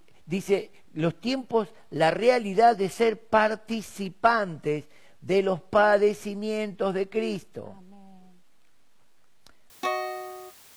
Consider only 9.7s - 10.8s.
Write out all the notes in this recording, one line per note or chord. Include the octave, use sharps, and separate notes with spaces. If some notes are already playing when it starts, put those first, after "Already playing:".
F#4 D#5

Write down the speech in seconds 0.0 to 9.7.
dice los tiempos, la realidad de ser participantes de los padecimientos de Cristo. Amén.